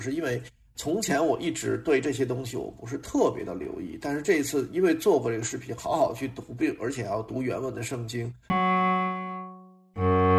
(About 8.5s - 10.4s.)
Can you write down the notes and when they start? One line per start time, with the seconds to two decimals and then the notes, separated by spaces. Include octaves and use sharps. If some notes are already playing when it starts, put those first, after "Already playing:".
Already playing: F#3
9.98 F#2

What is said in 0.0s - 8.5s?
是因为从前我一直对这些东西我不是特别的留意，但是这一次因为做过这个视频，好好去读，并而且要读原文的圣经，